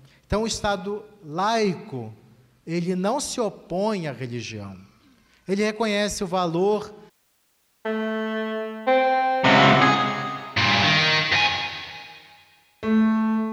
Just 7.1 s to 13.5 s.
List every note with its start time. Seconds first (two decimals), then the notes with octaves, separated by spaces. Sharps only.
7.85 A3
8.87 C4
9.44 C#2 C3 F#5
9.82 G#4
10.57 G2 A#2
10.84 D#3
11.32 F2 G#5
12.83 A3